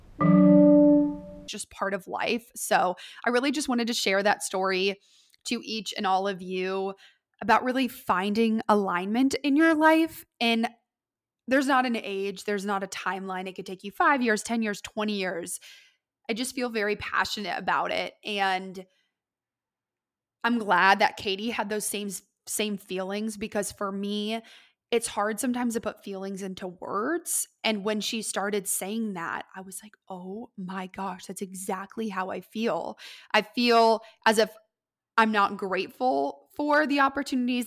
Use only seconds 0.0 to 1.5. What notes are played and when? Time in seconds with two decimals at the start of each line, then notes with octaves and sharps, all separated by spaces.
0.21 E3 F#3 D4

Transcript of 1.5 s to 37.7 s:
just part of life. So I really just wanted to share that story to each and all of you about really finding alignment in your life. And there's not an age, there's not a timeline. It could take you five years, 10 years, 20 years. I just feel very passionate about it. And I'm glad that Katie had those same same feelings because for me, it's hard sometimes to put feelings into words. And when she started saying that, I was like, oh my gosh, that's exactly how I feel. I feel as if I'm not grateful for the opportunities